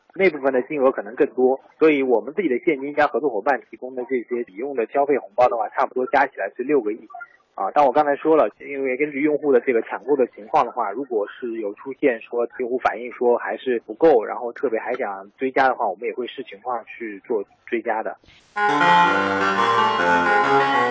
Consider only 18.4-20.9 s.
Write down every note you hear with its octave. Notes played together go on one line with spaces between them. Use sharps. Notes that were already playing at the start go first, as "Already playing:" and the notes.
G#3
D3
F3
G2
G3
A#2
A3
F2
G#3
C#3
C#4
B2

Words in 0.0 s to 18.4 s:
那部分的金额可能更多，所以我们自己的现金加合作伙伴提供的这些抵用的消费红包的话，差不多加起来是六个亿。啊，但我刚才说了，因为根据用户的这个抢购的情况的话，如果是有出现说用户反映说还是不够，然后特别还想追加的话，我们也会视情况去做追加的。